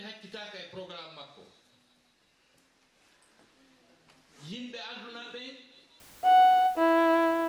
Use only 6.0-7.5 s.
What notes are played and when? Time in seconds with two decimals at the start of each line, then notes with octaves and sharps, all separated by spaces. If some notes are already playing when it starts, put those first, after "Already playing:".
6.24 F#5
6.78 E4